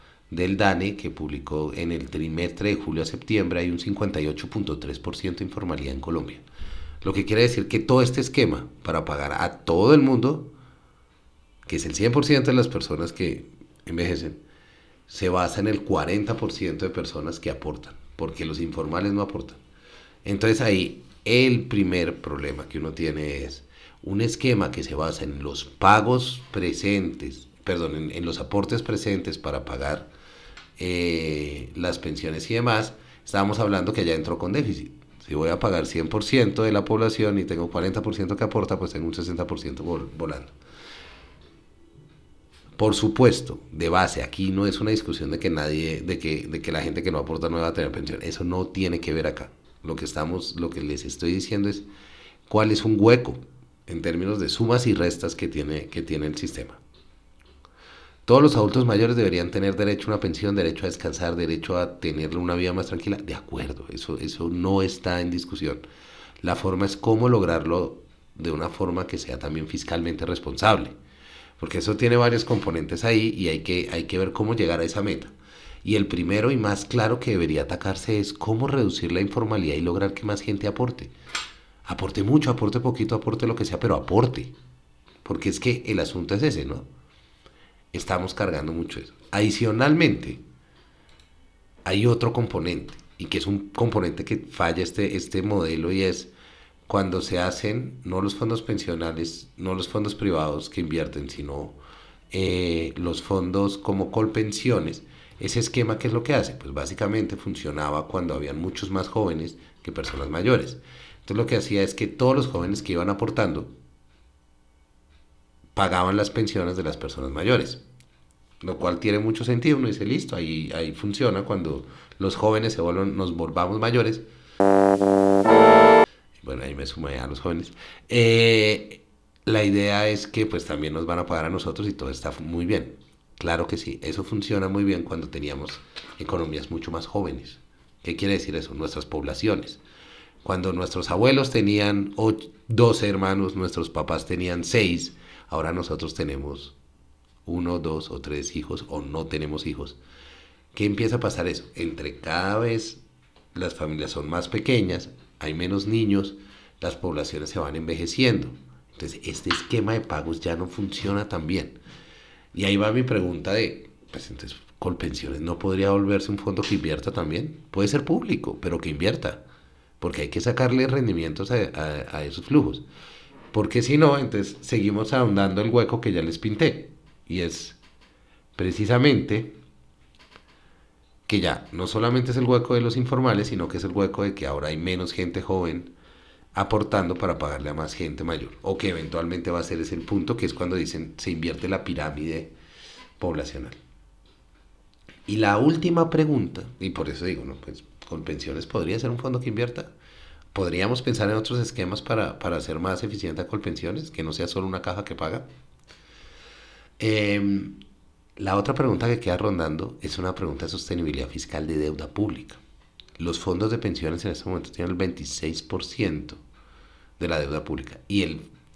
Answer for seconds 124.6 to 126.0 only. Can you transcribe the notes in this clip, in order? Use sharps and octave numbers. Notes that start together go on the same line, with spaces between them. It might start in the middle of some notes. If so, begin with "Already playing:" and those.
Already playing: G2
G2
A2 E3 G3 A#3 E4 A4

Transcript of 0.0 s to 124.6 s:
del DANE que publicó en el trimestre de julio a septiembre, hay un 58.3% de informalidad en Colombia. Lo que quiere decir que todo este esquema para pagar a todo el mundo, que es el 100% de las personas que envejecen, se basa en el 40% de personas que aportan, porque los informales no aportan. Entonces ahí el primer problema que uno tiene es un esquema que se basa en los pagos presentes, perdón, en, los aportes presentes para pagar eh, las pensiones y demás, estábamos hablando que ya entró con déficit. Si voy a pagar 100% de la población y tengo 40% que aporta, pues tengo un 60% volando. Por supuesto, de base, aquí no es una discusión de que nadie, de que, de que la gente que no aporta no va a tener pensión. Eso no tiene que ver acá. Lo que estamos, lo que les estoy diciendo es cuál es un hueco en términos de sumas y restas que tiene, que tiene el sistema. Todos los adultos mayores deberían tener derecho a una pensión, derecho a descansar, derecho a tener una vida más tranquila. De acuerdo, eso, eso no está en discusión. La forma es cómo lograrlo de una forma que sea también fiscalmente responsable. Porque eso tiene varios componentes ahí y hay que, hay que ver cómo llegar a esa meta. Y el primero y más claro que debería atacarse es cómo reducir la informalidad y lograr que más gente aporte. Aporte mucho, aporte poquito, aporte lo que sea, pero aporte. Porque es que el asunto es ese, ¿no? Estamos cargando mucho eso. Adicionalmente, hay otro componente, y que es un componente que falla este, este modelo, y es cuando se hacen no los fondos pensionales, no los fondos privados que invierten, sino eh, los fondos como colpensiones, ese esquema, ¿qué es lo que hace? Pues básicamente funcionaba cuando habían muchos más jóvenes que personas mayores. Entonces lo que hacía es que todos los jóvenes que iban aportando pagaban las pensiones de las personas mayores. Lo cual tiene mucho sentido. Uno dice, listo, ahí, ahí funciona cuando los jóvenes se vuelven, nos volvamos mayores.